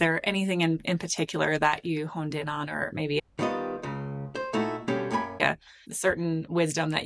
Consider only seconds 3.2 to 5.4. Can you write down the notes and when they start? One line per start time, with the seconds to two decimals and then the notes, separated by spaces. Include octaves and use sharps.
3.39 D#3 G3 B3 F4 D#5
3.83 C#2 C#3
4.35 C5
4.53 A#2 A3 D#4 E4 F#4
4.88 B2 D3 G3 A#3 C#4 G4
5.11 F#2 A#3 G5 G#5 B5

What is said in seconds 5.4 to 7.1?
a certain wisdom that